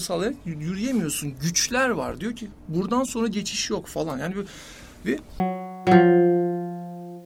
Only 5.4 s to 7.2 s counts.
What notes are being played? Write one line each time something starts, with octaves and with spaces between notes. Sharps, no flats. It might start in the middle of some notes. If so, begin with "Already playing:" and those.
Already playing: F#3
F3 F#3